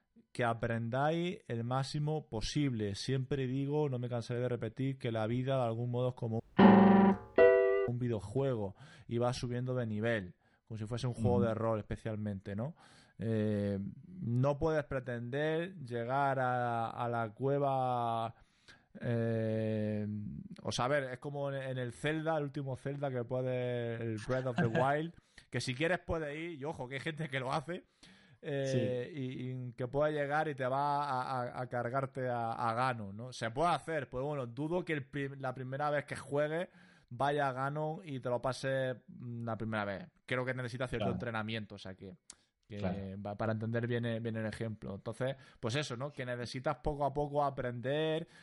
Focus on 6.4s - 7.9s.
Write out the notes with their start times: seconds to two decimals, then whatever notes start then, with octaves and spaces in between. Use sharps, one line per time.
6.59 C2 A2 G3 F#4 G4
7.38 G4 B4 E5